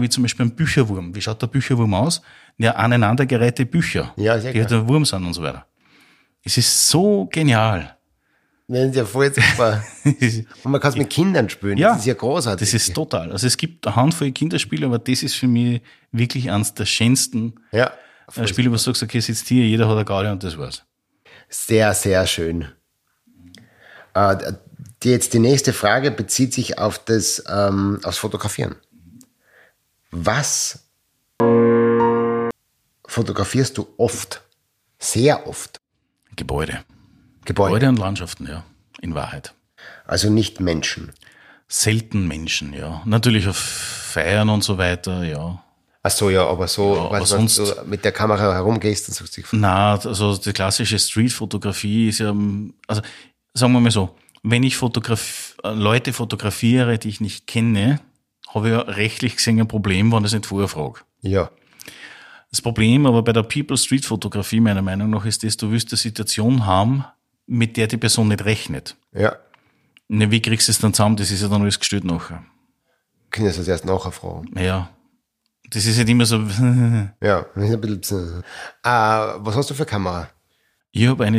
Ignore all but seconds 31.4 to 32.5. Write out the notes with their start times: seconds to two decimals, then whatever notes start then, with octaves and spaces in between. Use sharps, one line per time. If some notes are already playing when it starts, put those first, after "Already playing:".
Already playing: A#2 A#3 C#4 B5
32.00 A#5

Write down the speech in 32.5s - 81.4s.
fotografierst du oft? Sehr oft. Gebäude. Gebäude. Gebäude und Landschaften, ja, in Wahrheit. Also nicht Menschen. Selten Menschen, ja. Natürlich auf Feiern und so weiter, ja. Ach so, ja, aber so, Ja, aber du, sonst- du mit der Kamera herumgehst und suchst dich. Na, also die klassische Streetfotografie ist ja, also sagen wir mal so, wenn ich fotograf Leute fotografiere, die ich nicht kenne, habe ich ja rechtlich gesehen ein Problem, wenn ich es nicht vorher frage. Ja. Das Problem aber bei der People Street Fotografie meiner Meinung nach ist das, du willst eine Situation haben, mit der die Person nicht rechnet. Ja. Ne, wie kriegst du es dann zusammen? Das ist ja dann alles gestellt nachher. Können das erst nachher fragen. Ja. Das ist halt immer so, Ja, ein bisschen. Äh, was hast du für Kamera? ich habe eine